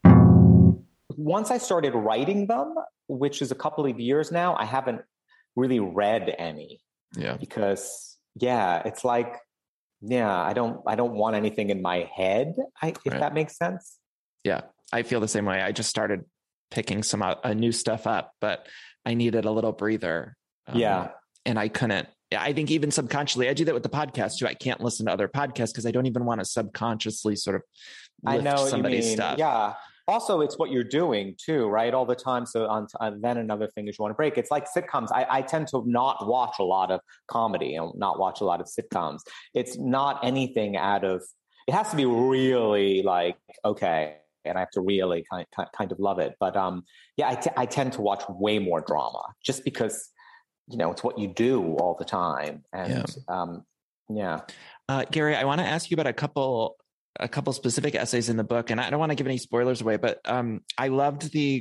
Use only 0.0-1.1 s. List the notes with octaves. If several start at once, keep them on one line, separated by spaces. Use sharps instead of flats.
F2 G#2 B2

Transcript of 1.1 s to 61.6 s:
once I started writing them, which is a couple of years now, I haven't really read any Yeah. because yeah, it's like yeah, I don't I don't want anything in my head. I, if Right. that makes sense. Yeah. I feel the same way. I just started picking some uh, new stuff up, but I needed a little breather. Um, Yeah. and I couldn't. I think even subconsciously, I do that with the podcast too. I can't listen to other podcasts because I don't even want to subconsciously sort of I know somebody's stuff. Yeah. Also, it's what you're doing too, right? All the time. So, on, and then another thing is you want to break. It's like sitcoms. I, I tend to not watch a lot of comedy and not watch a lot of sitcoms. It's not anything out of. It has to be really like okay, and I have to really kind kind of love it. But um, yeah, I, t- I tend to watch way more drama just because you know it's what you do all the time, and um, yeah. Uh, Gary, I want to ask you about a couple a couple specific essays in the book, and I don't want to give any spoilers away, but um, I loved the